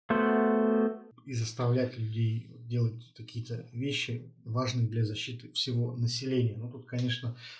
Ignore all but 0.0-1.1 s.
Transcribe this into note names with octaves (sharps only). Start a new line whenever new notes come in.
A3 B3 F#4 C5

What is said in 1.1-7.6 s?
и заставлять людей делать какие-то вещи важные для защиты всего населения. Ну, тут, конечно,